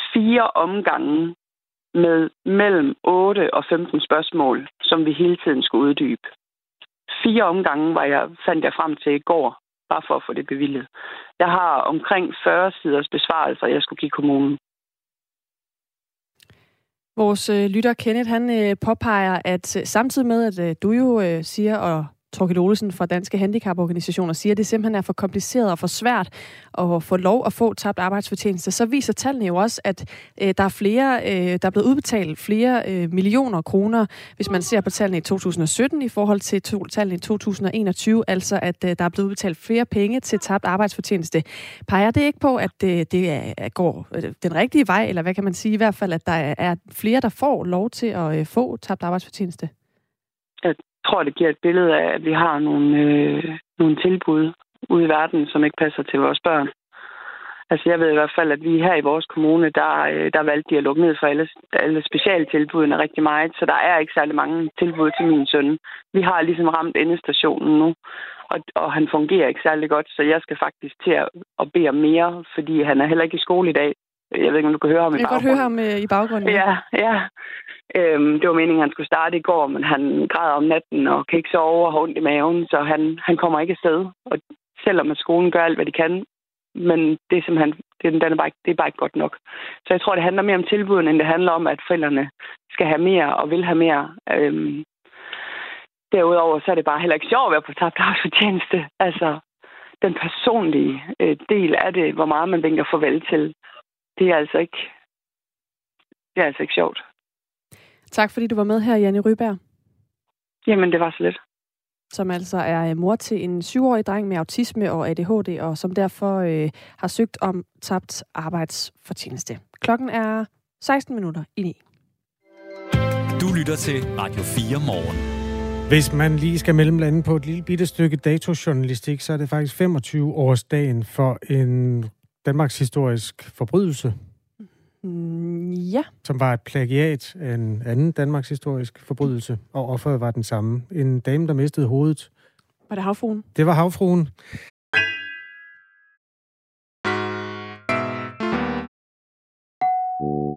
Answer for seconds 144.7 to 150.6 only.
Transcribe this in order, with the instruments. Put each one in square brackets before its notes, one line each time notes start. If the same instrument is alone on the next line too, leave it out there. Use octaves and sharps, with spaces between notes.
[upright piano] G6 G#6 B6 D#7 F7
[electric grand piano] G#2 F#4 F6 B6
G#2 B2 E5 E6 C7 D7
A3 F4
D#2 G3 A#3 B3
[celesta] F#5
[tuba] D2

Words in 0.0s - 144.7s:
fire omgange med mellem 8 og 15 spørgsmål, som vi hele tiden skulle uddybe. Fire omgange var jeg, fandt jeg frem til i går, bare for at få det bevillet. Jeg har omkring 40 siders besvarelser, jeg skulle give kommunen. Vores øh, lytter Kenneth, han øh, påpeger, at øh, samtidig med, at øh, du jo øh, siger, og Torkild Olesen fra Danske Handicaporganisationer siger, at det simpelthen er for kompliceret og for svært at få lov at få tabt arbejdsfortjeneste, så viser tallene jo også, at øh, der er flere, øh, der er blevet udbetalt flere øh, millioner kroner, hvis man ser på tallene i 2017 i forhold til to, tallene i 2021, altså at øh, der er blevet udbetalt flere penge til tabt arbejdsfortjeneste. Peger det ikke på, at øh, det er, går øh, den rigtige vej, eller hvad kan man sige i hvert fald, at der er flere, der får lov til at øh, få tabt arbejdsfortjeneste? Tror, det giver et billede af, at vi har nogle, øh, nogle tilbud ude i verden, som ikke passer til vores børn. Altså jeg ved i hvert fald, at vi her i vores kommune, der, øh, der valgte de at lukke ned for alle, alle specialtilbudene rigtig meget, så der er ikke særlig mange tilbud til min søn. Vi har ligesom ramt endestationen nu, og, og han fungerer ikke særlig godt, så jeg skal faktisk til at, at bede om mere, fordi han er heller ikke i skole i dag. Jeg ved ikke, om du kan høre ham i baggrunden. Jeg kan godt høre ham øh, i baggrunden. Ja, ja. Øhm, det var meningen, at han skulle starte i går, men han græder om natten og kan ikke sove og har ondt i maven, så han, han kommer ikke afsted. Og selvom at skolen gør alt, hvad de kan, men det er simpelthen det, den er bare, det er bare ikke godt nok. Så jeg tror, det handler mere om tilbuden, end det handler om, at forældrene skal have mere og vil have mere. Øhm, derudover så er det bare heller ikke sjovt at være på tabt arbejdsfortjeneste. Altså, den personlige øh, del af det, hvor meget man vinker farvel til, det er altså ikke, det er altså ikke sjovt. Tak fordi du var med her, Janne Ryberg. Jamen, det var så lidt. Som altså er øh, mor til en syvårig dreng med autisme og ADHD, og som derfor øh, har søgt om tabt arbejdsfortjeneste. Klokken er 16 minutter i 9. Du lytter til Radio 4 morgen. Hvis man lige skal mellemlande på et lille bitte stykke datojournalistik, så er det faktisk 25 års dagen for en Danmarks historisk forbrydelse, Mm, ja. som var et plagiat af en anden Danmarks historisk forbrydelse, og offeret var den samme. En dame, der mistede hovedet. Var det havfruen? Det var havfruen.